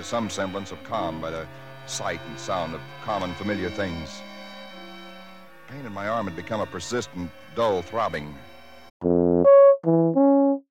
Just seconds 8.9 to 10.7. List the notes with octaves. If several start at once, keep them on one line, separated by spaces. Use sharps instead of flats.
F2
C#5
E3
C#4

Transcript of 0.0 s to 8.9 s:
some semblance of calm by the sight and sound of common familiar things. Pain in my arm had become a persistent, dull throbbing.